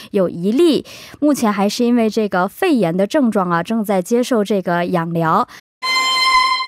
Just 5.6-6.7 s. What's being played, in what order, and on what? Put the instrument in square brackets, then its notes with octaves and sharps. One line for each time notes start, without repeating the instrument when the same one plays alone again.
[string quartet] C6